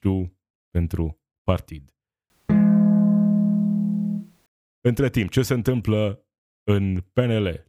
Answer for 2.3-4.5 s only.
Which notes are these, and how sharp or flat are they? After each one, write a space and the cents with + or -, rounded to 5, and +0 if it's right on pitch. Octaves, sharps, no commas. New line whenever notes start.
F3 -45 G#3 +0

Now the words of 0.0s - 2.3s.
tu pentru partid.